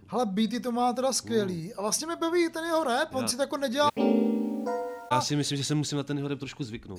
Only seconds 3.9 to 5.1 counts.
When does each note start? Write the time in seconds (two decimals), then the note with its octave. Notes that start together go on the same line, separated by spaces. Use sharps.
3.97 A3 B3 C#4 D4 G4 A#4
4.66 B4 F5 A#5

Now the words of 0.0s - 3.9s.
Hele, beaty to má teda skvělý. A vlastně mi baví ten jeho rap, on Já- si to jako nedělá...